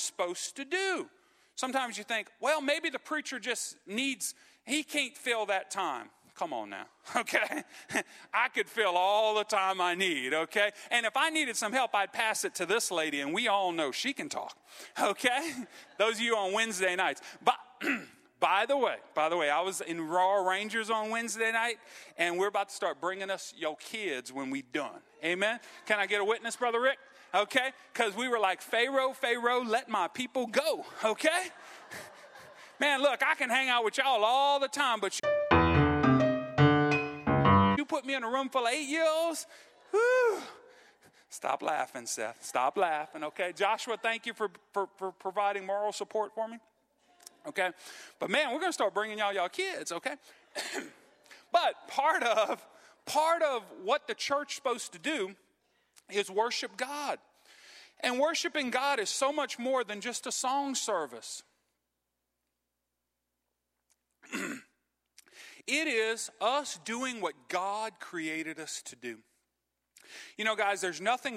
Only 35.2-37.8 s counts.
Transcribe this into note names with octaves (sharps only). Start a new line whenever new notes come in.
D5
E2
D3
C3
D#5
D3
D#7
C#2
G2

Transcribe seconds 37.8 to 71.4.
you put me in a room full of eight year olds. Stop laughing, Seth. Stop laughing, okay? Joshua, thank you for, for, for providing moral support for me, okay? But man, we're gonna start bringing y'all y'all kids, okay? but part of part of what the church's supposed to do is worship God. And worshiping God is so much more than just a song service. It is us doing what God created us to do. You know, guys, there's nothing